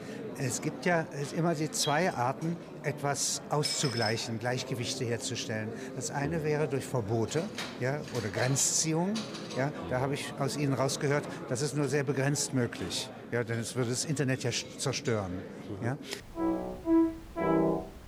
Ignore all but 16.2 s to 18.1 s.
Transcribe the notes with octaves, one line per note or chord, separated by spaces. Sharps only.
B1 B2 F#3 E4
E4
F#2 E3 G3 E4